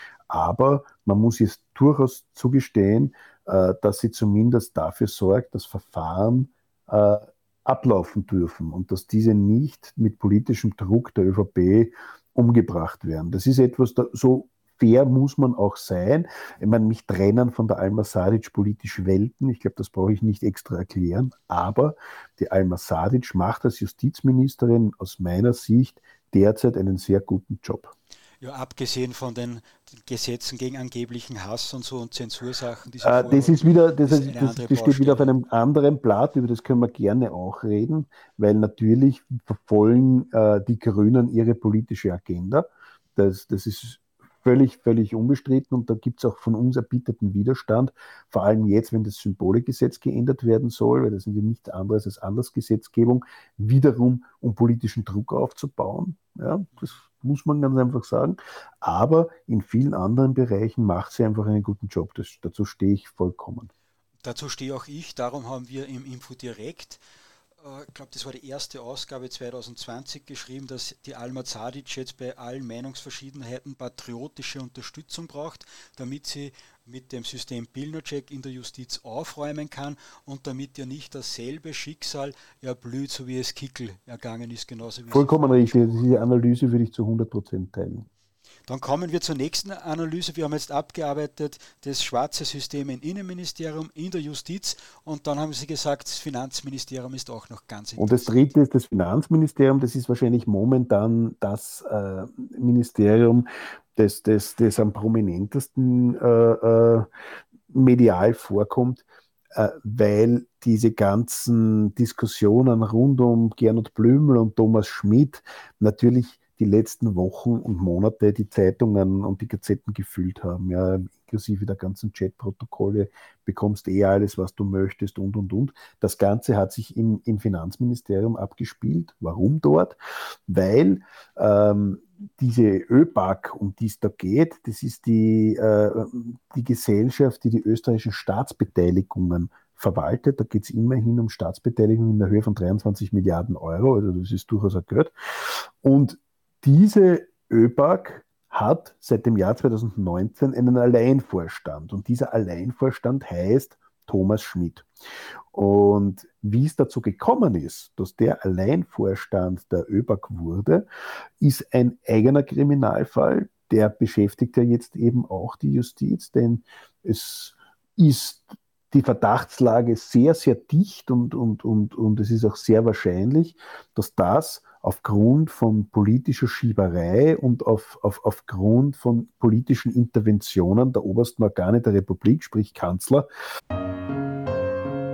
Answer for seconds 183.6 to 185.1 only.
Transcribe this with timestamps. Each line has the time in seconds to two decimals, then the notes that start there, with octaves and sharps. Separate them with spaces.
183.70 F#2 D#5
184.09 C#3
184.46 F#2 C5
184.85 C#3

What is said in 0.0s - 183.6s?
aber man muss jetzt durchaus zugestehen, äh, dass sie zumindest dafür sorgt, dass Verfahren äh, ablaufen dürfen und dass diese nicht mit politischem Druck der ÖVP umgebracht werden. Das ist etwas, da, so fair muss man auch sein. Ich meine, mich trennen von der Alma Sadic politisch Welten. Ich glaube, das brauche ich nicht extra erklären. Aber die Alma Sadic macht als Justizministerin aus meiner Sicht derzeit einen sehr guten Job. Ja, abgesehen von den Gesetzen gegen angeblichen Hass und so und Zensursachen. Äh, das ist wieder, das, ist, das, das steht wieder auf einem anderen Blatt, über das können wir gerne auch reden, weil natürlich verfolgen äh, die Grünen ihre politische Agenda. Das, das ist völlig, völlig unbestritten und da gibt es auch von uns erbitterten Widerstand, vor allem jetzt, wenn das Symbolegesetz geändert werden soll, weil das sind ja nichts anderes als Andersgesetzgebung, wiederum um politischen Druck aufzubauen. Ja, das muss man ganz einfach sagen. Aber in vielen anderen Bereichen macht sie einfach einen guten Job. Das, dazu stehe ich vollkommen. Dazu stehe auch ich. Darum haben wir im Info direkt ich glaube, das war die erste Ausgabe 2020 geschrieben, dass die Alma Zadic jetzt bei allen Meinungsverschiedenheiten patriotische Unterstützung braucht, damit sie mit dem System Pilnocek in der Justiz aufräumen kann und damit ja nicht dasselbe Schicksal erblüht, so wie es Kickel ergangen ist, genauso wie Vollkommen richtig. Diese Analyse würde ich zu 100% teilen. Dann kommen wir zur nächsten Analyse. Wir haben jetzt abgearbeitet das schwarze System im Innenministerium, in der Justiz und dann haben Sie gesagt, das Finanzministerium ist auch noch ganz interessant. Und das dritte ist das Finanzministerium. Das ist wahrscheinlich momentan das äh, Ministerium, das, das, das am prominentesten äh, äh, medial vorkommt äh, weil diese ganzen Diskussionen rund um Gernot Blümel und Thomas Schmidt natürlich die letzten Wochen und Monate die Zeitungen und die Gazetten gefüllt haben, ja, inklusive der ganzen Chatprotokolle, bekommst eh alles, was du möchtest und, und, und. Das Ganze hat sich im, im Finanzministerium abgespielt. Warum dort? Weil ähm, diese ÖBAG, um die es da geht, das ist die, äh, die Gesellschaft, die die österreichischen Staatsbeteiligungen verwaltet. Da geht es immerhin um Staatsbeteiligung in der Höhe von 23 Milliarden Euro, also das ist durchaus ein Geld. Und diese ÖBAG hat seit dem Jahr 2019 einen Alleinvorstand und dieser Alleinvorstand heißt Thomas Schmidt. Und wie es dazu gekommen ist, dass der Alleinvorstand der ÖBAG wurde, ist ein eigener Kriminalfall. Der beschäftigt ja jetzt eben auch die Justiz, denn es ist die Verdachtslage sehr, sehr dicht und, und, und, und es ist auch sehr wahrscheinlich, dass das aufgrund von politischer Schieberei und auf, auf, aufgrund von politischen Interventionen der obersten Organe der Republik, sprich Kanzler